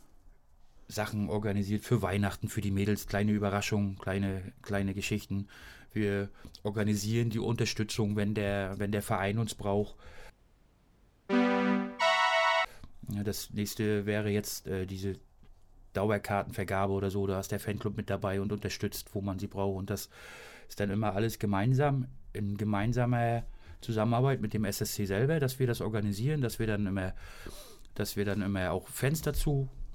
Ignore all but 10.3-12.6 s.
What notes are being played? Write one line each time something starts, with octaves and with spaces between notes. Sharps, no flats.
G3 B3
E5 F#5 A#5 B5 C#6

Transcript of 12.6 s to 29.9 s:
Das nächste wäre jetzt äh, diese Dauerkartenvergabe oder so, da ist der Fanclub mit dabei und unterstützt, wo man sie braucht. Und das ist dann immer alles gemeinsam, in gemeinsamer Zusammenarbeit mit dem SSC selber, dass wir das organisieren, dass wir dann immer, dass wir dann immer auch Fans dazu